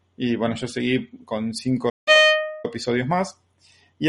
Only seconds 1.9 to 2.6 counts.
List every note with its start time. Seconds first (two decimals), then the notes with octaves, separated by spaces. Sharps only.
2.08 D#5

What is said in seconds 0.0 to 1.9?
Y bueno, yo seguí con cinco